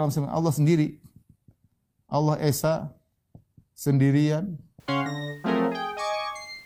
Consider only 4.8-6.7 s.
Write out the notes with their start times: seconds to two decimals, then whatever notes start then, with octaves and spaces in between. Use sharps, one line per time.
4.88 C#3 C#4 C#5 F5 F#5 C6
5.05 D3 A#6
5.44 F3 F#3 A3 C4 G#4 A#4
5.71 G#4 G5
5.96 D#5 G#5 C#6 D6
6.35 C7